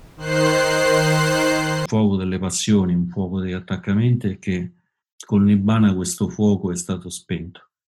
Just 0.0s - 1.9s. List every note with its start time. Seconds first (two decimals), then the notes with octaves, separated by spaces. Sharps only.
0.17 D#3 C5 F#6 C7